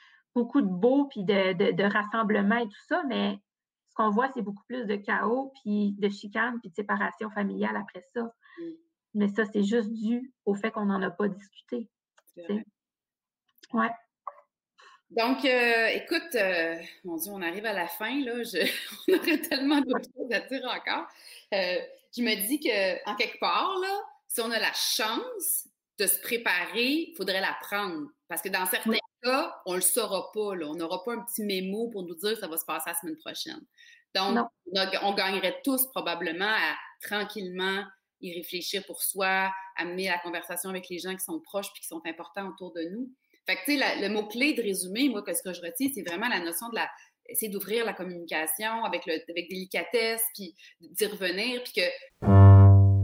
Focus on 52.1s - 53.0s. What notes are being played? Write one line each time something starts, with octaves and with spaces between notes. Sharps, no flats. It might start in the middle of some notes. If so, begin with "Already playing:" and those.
G2